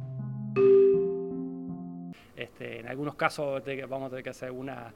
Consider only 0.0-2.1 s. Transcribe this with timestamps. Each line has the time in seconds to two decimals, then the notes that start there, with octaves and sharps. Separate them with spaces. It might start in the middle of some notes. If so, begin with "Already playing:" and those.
Already playing: C3
0.19 G#3
0.56 C4 G4
0.94 F3
1.31 C4
1.69 F3